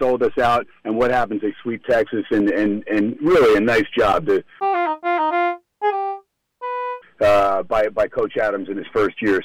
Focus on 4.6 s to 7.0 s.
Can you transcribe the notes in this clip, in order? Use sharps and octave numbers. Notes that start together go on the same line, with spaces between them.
G4
F4
D#4
F4
D#4
F4
G#4
G4
B4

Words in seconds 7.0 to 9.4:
uh, by by Coach Adams in his first year.